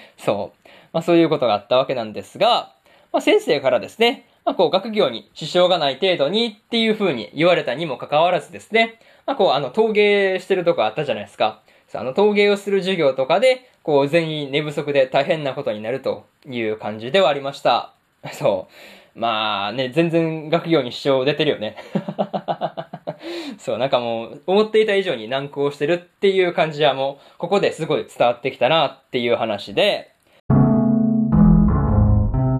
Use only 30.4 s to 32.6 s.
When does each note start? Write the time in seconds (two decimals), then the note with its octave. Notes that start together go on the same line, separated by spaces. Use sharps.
30.50 C#3 A3 B3
31.32 F1 C2 E3 G#3
31.68 C#2 A2
31.87 D#1 G#1 G#2
32.34 C3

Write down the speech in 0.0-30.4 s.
そう。まあそういうことがあったわけなんですが、まあ先生からですね、まあこう学業に支障がない程度にっていう風に言われたにもかかわらずですね、まあこうあの陶芸してるとこあったじゃないですか。あの、陶芸をする授業とかで、こう、全員寝不足で大変なことになるという感じではありました。そう。まあね、全然学業に支障出てるよね。そう、なんかもう、思っていた以上に難航してるっていう感じはもう、ここですごい伝わってきたなっていう話で、